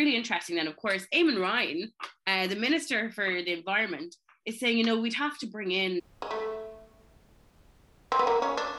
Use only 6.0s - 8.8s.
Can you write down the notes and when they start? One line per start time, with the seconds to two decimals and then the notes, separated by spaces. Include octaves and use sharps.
6.22 G#3
6.31 A3
8.12 C4
8.19 B3
8.27 A#3
8.42 C#4
8.57 D4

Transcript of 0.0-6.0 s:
really interesting. Then, of course, Eamon Ryan, uh, the Minister for the Environment, is saying, you know, we'd have to bring in,